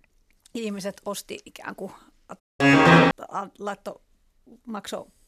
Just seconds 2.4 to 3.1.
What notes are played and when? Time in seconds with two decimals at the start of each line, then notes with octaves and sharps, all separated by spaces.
2.60 C#3
2.73 D#2 D#3
2.85 E2 E3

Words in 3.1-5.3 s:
laitto makso